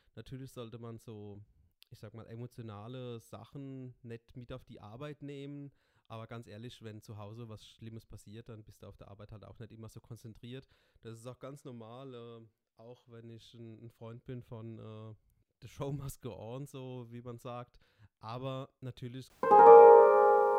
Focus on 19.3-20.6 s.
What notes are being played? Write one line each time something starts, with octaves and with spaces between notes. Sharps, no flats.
C5
G#4
A#4
D5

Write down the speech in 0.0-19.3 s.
Natürlich sollte man so, ich sag mal, emotionale Sachen nicht mit auf die Arbeit nehmen. Aber ganz ehrlich, wenn zu Hause was Schlimmes passiert, dann bist du auf der Arbeit halt auch nicht immer so konzentriert. Das ist auch ganz normal, äh, auch wenn ich ein, ein Freund bin von äh, The Show Must Go On, so wie man sagt. Aber natürlich